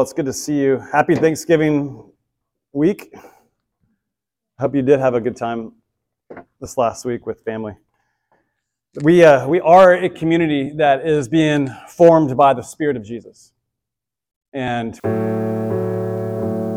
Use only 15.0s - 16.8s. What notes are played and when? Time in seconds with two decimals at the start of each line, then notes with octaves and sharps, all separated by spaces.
15.04 A2 F#3 A3
15.70 A2 F#3 A3
16.37 A2 F#3 A3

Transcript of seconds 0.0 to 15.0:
It's good to see you. Happy Thanksgiving week. Hope you did have a good time this last week with family. We, uh, we are a community that is being formed by the Spirit of Jesus. And